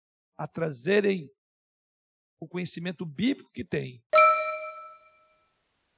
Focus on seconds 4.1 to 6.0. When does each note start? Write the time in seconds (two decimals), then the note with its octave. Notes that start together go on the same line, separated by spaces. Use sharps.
4.13 D#5 E6 D7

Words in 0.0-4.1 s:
a trazerem o conhecimento bíblico que têm,